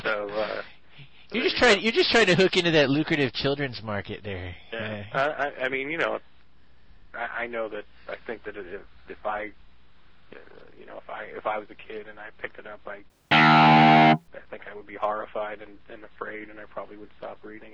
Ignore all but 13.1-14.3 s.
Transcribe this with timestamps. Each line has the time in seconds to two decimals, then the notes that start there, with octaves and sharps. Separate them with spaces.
13.32 D#2